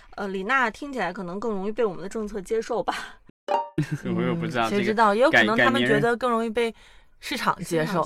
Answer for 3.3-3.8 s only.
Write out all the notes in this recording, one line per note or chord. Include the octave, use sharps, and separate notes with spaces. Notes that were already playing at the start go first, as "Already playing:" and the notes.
D5 G#5 A#5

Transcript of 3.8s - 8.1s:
我也不知道谁知道，也有可能他们觉得更容易被市场接受。